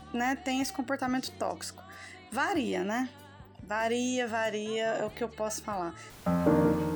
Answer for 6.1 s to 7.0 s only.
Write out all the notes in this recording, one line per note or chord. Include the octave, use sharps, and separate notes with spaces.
F2
D#3 A#3 D4
D#3